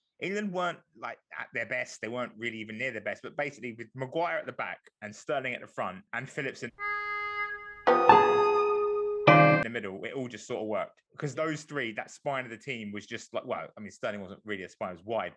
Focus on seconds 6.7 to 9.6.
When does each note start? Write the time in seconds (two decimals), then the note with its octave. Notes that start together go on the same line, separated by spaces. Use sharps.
6.80 G#4
7.87 F3 B3 G4 D#6
8.09 G#4 A5
9.27 C2 D#3 C#4 F4 C5 D5